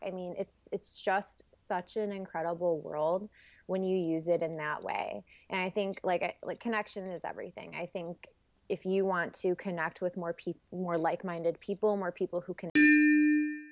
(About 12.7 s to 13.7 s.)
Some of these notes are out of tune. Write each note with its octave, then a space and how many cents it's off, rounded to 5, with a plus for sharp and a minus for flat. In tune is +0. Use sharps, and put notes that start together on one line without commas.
D4 +40